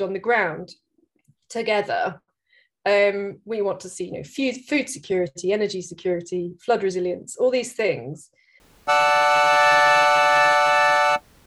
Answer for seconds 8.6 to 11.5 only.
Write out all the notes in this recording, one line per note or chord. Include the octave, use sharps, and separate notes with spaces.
D5 F#5 A5 E6